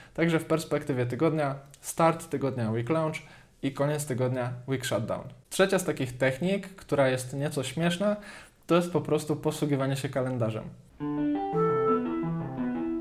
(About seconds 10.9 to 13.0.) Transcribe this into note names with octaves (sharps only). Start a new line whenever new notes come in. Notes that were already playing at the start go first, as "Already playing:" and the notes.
D3
D4
G4
E3 A4
C3
B3
E4
E3
C3
B3
E4